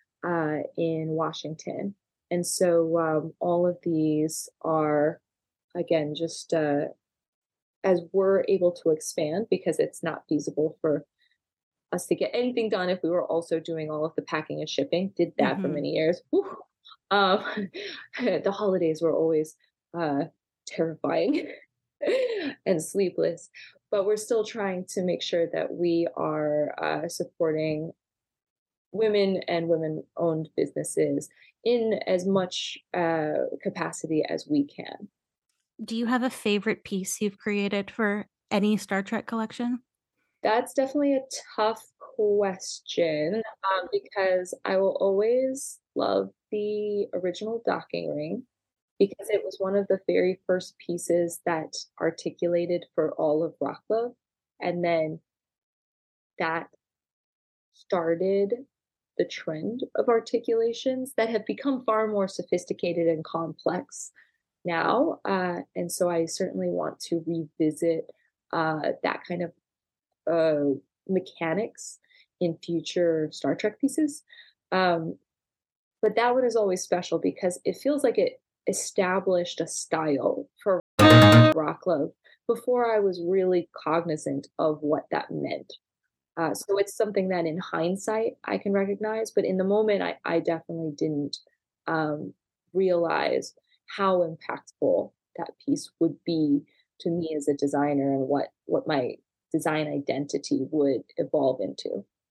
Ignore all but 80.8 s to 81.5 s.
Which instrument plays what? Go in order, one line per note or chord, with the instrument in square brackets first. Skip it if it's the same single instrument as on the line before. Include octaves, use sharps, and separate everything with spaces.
[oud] G#2 [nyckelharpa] D#4
[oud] A#2
G#2
A#2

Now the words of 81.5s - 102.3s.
rock love before I was really cognizant of what that meant. Uh, so it's something that in hindsight I can recognize, but in the moment I, I definitely didn't um, realize how impactful that piece would be to me as a designer and what what my design identity would evolve into.